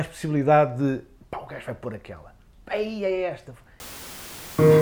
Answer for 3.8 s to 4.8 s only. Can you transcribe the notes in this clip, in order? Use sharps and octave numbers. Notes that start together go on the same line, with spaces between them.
D#3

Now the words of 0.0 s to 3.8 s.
possibilidade de pá, o gajo vai pôr aquela, ei, é esta,